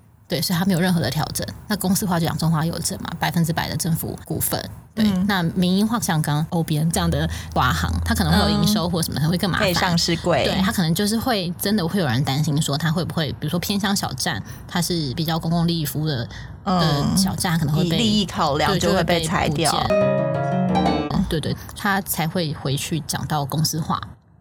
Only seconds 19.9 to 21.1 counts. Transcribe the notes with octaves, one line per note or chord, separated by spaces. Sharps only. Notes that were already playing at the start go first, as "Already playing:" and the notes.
Already playing: G3 D#5
C#3
E3
C#3
F#3
D#2
G5
D3 F#5